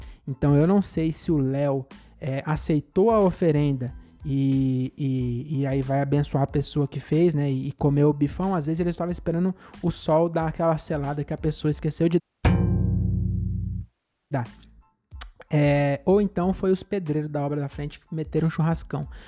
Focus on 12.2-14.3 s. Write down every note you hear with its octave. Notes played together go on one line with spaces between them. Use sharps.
A#1 F#2 D#3 F3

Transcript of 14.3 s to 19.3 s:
dar. É, ou então foi os pedreiros da obra da frente que meteram um churrascão.